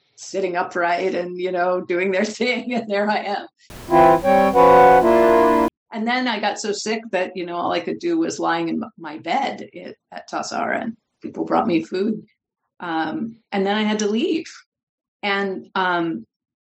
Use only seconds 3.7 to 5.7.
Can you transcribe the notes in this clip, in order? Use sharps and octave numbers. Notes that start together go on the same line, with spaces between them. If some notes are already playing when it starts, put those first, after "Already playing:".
E3 C4 E4 F4
G3 C4 C#5 G5
F3 C#4 F#4 B4 F#5
A#3 D4 E4 F4